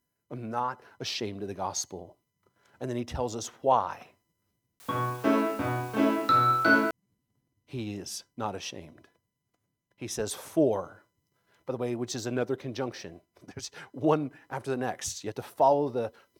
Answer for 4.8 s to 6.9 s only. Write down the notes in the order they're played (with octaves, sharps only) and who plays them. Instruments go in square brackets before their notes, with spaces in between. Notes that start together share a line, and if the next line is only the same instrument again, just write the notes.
[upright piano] B2 [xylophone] C#6
[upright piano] A3 C#4 E4
B2
A3 C#4 E4
[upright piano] B2 [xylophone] E6
[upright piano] A3 C#4 E4 [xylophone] F#6